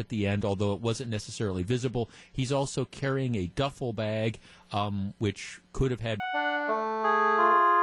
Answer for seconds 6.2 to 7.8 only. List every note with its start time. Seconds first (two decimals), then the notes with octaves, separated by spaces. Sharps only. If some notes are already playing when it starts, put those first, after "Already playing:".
Already playing: F#5
6.34 D4
6.68 A3
7.04 G#4
7.38 F4